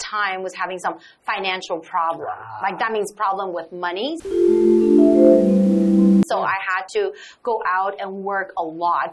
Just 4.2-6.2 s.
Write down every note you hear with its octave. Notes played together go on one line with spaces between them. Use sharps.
G4
F4 A4
A3 G4
A3 A4
D4 A4
F4 E5
A3 C5
G3 B4
C4
E4
G3
C4